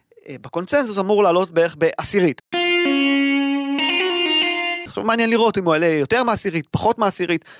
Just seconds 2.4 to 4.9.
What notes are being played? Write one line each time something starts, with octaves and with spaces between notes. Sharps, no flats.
F4
C#4
D#4
F4
F#4
F4
D#4
F4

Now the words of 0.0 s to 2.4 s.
בקונצנזוס אמור לעלות בערך בעשירית.